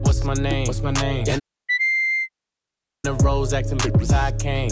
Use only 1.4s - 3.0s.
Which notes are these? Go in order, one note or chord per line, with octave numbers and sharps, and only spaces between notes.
B6
C7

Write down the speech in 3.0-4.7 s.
the rose acting bitches, I came.